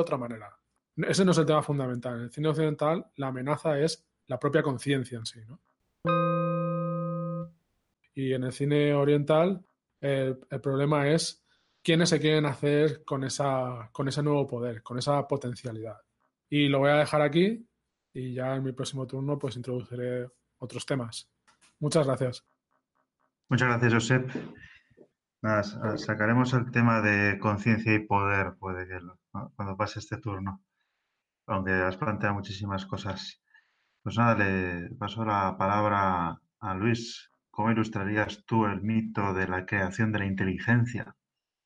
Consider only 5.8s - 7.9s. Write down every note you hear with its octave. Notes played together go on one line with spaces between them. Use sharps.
E3 C5 D#6